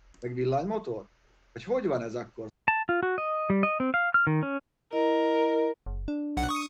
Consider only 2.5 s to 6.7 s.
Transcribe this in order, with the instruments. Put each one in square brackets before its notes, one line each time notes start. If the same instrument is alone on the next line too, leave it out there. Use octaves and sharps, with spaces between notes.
[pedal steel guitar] A5
F4
F#4
D#5
G3
D#5
C4
F5
F6
D#3
C#4
[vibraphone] E4 D#5 [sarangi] A#4
[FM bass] F#1
D4
[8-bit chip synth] B1 F#5
C#6 D#6